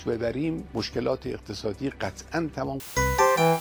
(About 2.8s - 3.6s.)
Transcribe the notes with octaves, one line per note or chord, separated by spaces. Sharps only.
C2 B4
G4 C5 A5
E3 G5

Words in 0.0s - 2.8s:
ببریم مشکلات اقتصادی قطعا تمام